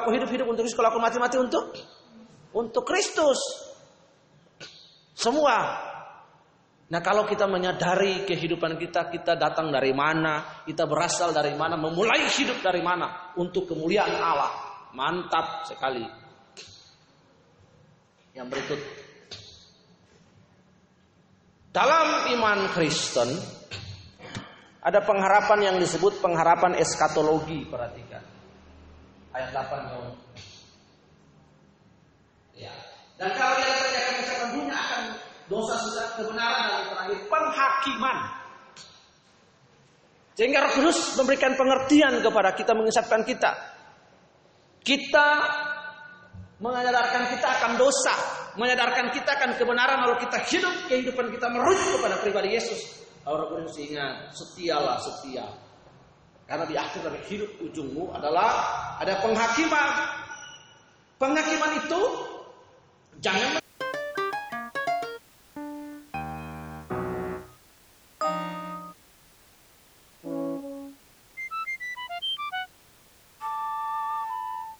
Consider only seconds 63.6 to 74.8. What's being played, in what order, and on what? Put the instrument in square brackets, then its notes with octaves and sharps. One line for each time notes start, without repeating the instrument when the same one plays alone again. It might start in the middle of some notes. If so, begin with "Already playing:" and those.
[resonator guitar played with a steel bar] C5
D5
G4
G#5
A#3
C#5
F5
A#4
[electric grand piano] D4
D#2 G5 G6 D#7
B1 F2 B2 F#4 D#6
[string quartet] F3 D4 D#4 [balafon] D#5 G5 [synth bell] D#6
[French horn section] E3 C#4
C#4
[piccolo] C7
E6
C7
B6
B5
F5
G7
D6
F#5
[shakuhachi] A5 [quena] D6
[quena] B5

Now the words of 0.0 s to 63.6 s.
aku hidup hidup untuk Kristus, kalau aku mati mati untuk untuk Kristus. Semua. Nah kalau kita menyadari kehidupan kita, kita datang dari mana, kita berasal dari mana, memulai hidup dari mana untuk kemuliaan Allah. Mantap sekali. Yang berikut dalam iman Kristen ada pengharapan yang disebut pengharapan eskatologi, perhatikan. Ayat 8 dong. Ya. Dan kalau yang terjadi akan dunia akan dosa sudah kebenaran dan terakhir penghakiman. Sehingga Roh Kudus memberikan pengertian kepada kita, mengisapkan kita. Kita menyadarkan kita akan dosa, menyadarkan kita akan kebenaran lalu kita hidup kehidupan kita merujuk kepada pribadi Yesus. Kalau Kudus ingat, setialah setia. Karena di akhir dari hidup ujungmu adalah ada penghakiman. Penghakiman itu jangan